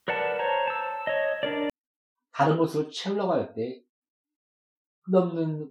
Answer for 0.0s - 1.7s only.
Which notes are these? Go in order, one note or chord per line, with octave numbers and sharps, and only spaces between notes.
A#4 B4 D5 F#5 A5
C5 C#5 A5 A#5
A5 E6
C#5 D#5
D4 A#4 D5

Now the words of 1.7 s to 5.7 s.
다른 것으로 채우려고 할때 끝없는